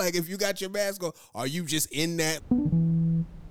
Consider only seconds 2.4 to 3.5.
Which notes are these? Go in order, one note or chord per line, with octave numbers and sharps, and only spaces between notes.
B3
D4
D#3
E3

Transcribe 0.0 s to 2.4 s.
Like, if you got your mask on, are you just in that?